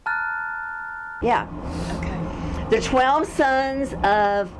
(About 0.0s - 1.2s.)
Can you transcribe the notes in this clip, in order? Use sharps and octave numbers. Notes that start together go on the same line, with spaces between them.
A5 A#5 F6 F#6 A6